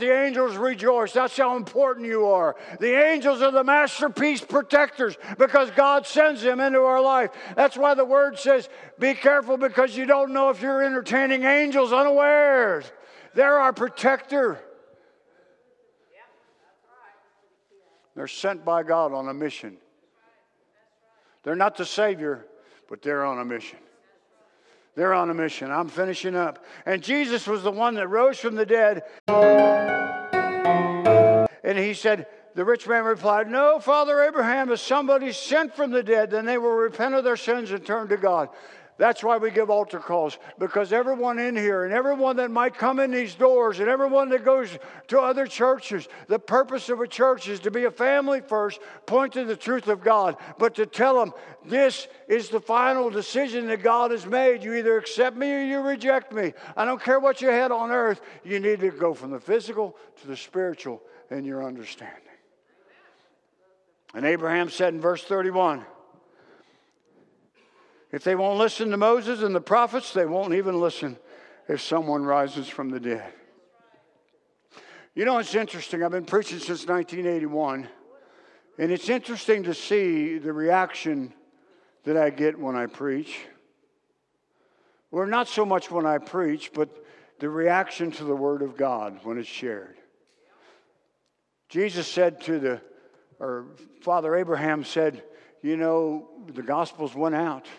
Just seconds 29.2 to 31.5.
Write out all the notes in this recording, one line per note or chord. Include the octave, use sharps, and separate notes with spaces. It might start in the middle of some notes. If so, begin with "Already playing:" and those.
G#3
C#4
G5
F#5
F#4
F3
A2